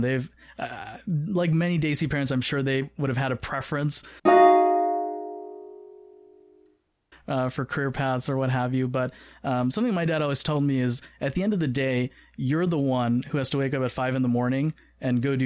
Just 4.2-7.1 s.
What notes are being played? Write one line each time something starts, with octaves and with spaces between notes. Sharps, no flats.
D#4 F#4 G#4 F5